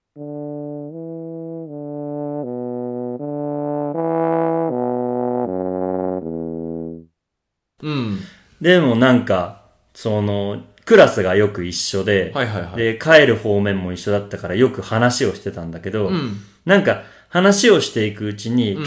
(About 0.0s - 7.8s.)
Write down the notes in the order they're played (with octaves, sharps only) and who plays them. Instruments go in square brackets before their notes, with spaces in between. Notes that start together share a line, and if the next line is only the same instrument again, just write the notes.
[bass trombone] D3
E3
D3
B2
D3
E3
B2
F#2
E2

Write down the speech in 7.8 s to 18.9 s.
うん。でもなんか、その、クラスがよく一緒で、はいはいはい。で、帰る方面も一緒だったからよく話をしてたんだけど、うん。なんか話をしていくうちに、うん。